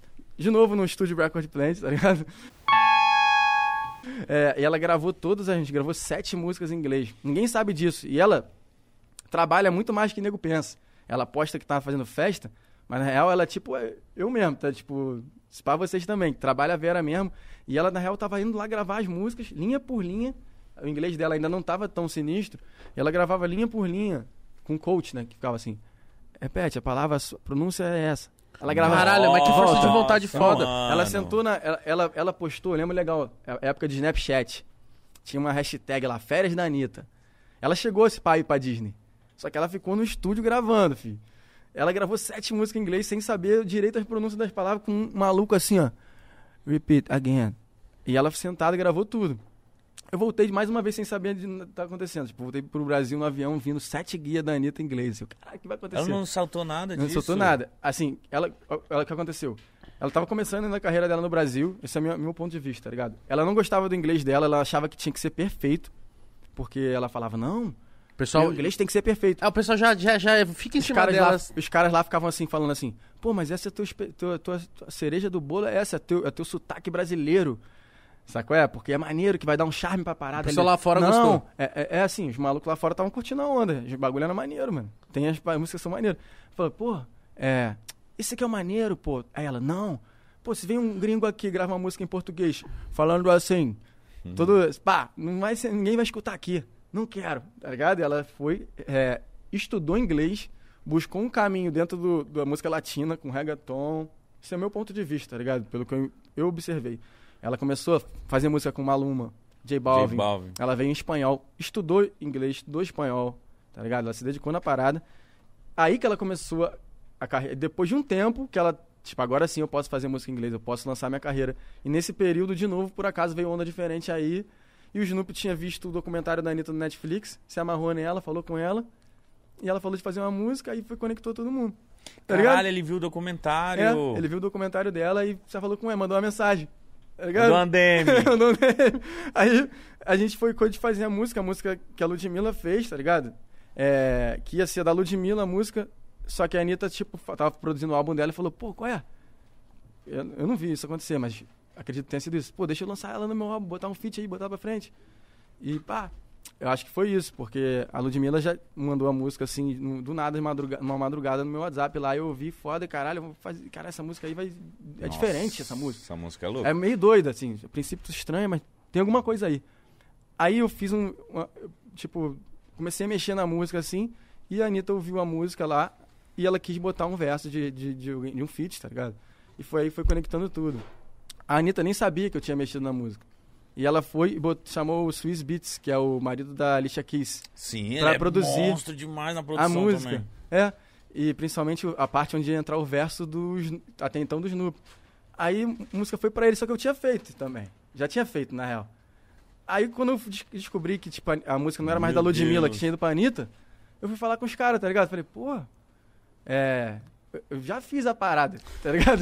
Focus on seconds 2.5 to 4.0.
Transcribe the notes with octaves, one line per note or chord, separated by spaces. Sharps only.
G#5 A5 C#6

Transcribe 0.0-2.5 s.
De novo no estúdio Record Plant, tá ligado?